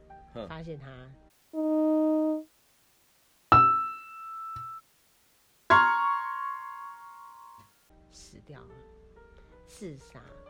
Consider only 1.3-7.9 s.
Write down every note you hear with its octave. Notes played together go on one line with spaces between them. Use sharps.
D#4
E6
A#5 C6 C#6 F6 G#6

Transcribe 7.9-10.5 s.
死掉了，自杀，